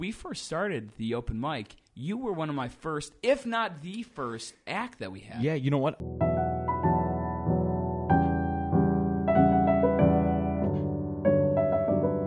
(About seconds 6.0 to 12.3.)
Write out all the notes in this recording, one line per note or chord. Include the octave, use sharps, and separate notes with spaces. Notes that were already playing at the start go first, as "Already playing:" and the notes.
Already playing: E2 B2 F#3
E2 B2 F#3 E5
F#5
B5
E2 B2 F#3 A5
E2 B2 F#3
E2 C#3 G3 G5
E2 C#3 G3
E5
E2 C#3 G3 F#5
F#5
E5
B4
E2 C#3 G3 D5
G2 D3 F#3
G2 D3 F#3 C#5
E5
E5
G2 D3 F#3 D5
B4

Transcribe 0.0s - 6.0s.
we first started the open mic you were one of my first if not the first act that we had Yeah, you know what?